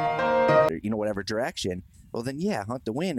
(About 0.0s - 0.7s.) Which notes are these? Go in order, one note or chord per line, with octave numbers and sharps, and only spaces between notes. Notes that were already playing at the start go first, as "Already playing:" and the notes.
Already playing: D#3 F5
A#3 C5
D#3 D#5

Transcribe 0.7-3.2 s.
or you know whatever direction, well then yeah, hunt the wind.